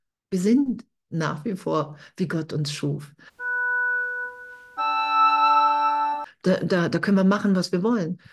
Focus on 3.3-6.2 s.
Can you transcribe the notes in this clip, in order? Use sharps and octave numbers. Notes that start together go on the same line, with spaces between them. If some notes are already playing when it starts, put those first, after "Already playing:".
B4
D4 G5 E6